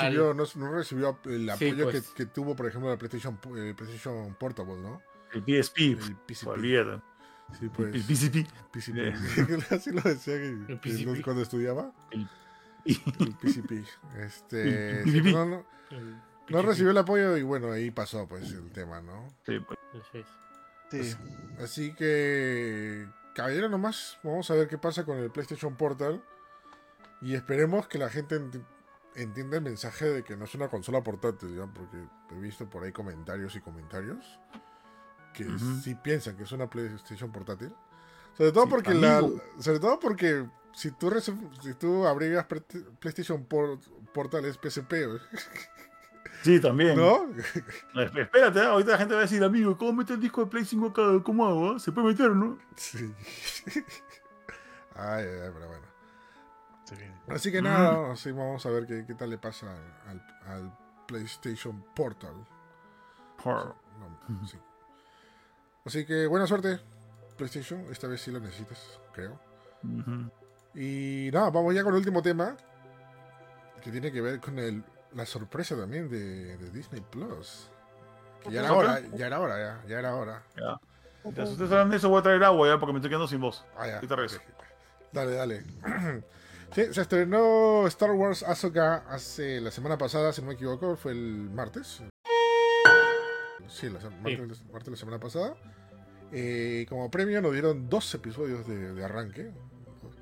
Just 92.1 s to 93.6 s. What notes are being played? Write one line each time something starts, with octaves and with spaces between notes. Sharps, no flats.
A#4
F#6